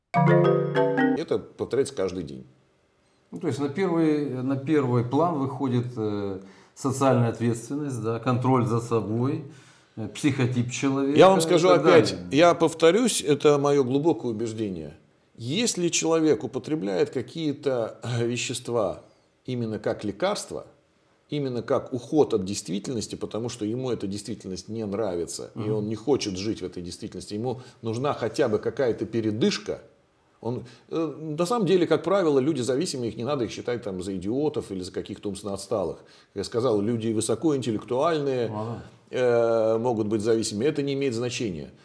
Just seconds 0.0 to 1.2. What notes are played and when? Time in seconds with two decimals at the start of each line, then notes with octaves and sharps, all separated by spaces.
0.14 D3 F3 F5
0.27 F4 A4 C5 D#5
0.44 G4 B4
0.75 C#4 G4 B4 E5 A5
0.98 C4 D4 A#4